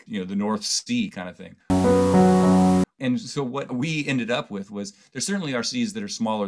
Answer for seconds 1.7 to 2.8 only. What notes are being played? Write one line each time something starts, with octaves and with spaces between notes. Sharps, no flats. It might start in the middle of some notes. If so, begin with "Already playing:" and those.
Already playing: F#2
B3
F#3
F#2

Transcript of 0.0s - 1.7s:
you know the North Sea kind of thing.